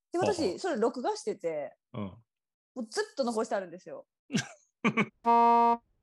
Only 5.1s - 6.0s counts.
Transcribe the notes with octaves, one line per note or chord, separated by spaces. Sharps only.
A#3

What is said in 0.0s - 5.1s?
で、私、それ録画してて、うん。もうずっと残してあるんですよ。